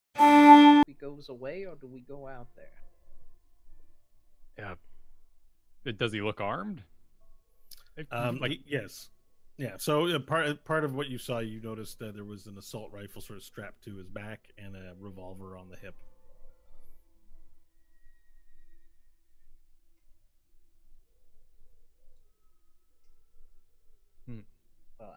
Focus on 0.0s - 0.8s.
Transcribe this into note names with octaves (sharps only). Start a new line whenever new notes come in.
D4 A5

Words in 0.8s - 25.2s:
he goes away, or do we go out there? Yeah. Does he look armed? Um, like, he- yes, yeah. So uh, part part of what you saw, you noticed that there was an assault rifle sort of strapped to his back and a revolver on the hip. Well,